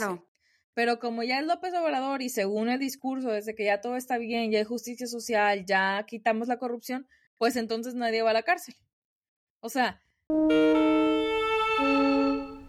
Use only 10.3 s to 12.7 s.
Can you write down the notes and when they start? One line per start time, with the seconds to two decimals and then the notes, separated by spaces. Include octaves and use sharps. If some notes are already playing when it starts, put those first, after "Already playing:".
Already playing: D#4
10.50 A#4
10.75 A4
11.79 C#4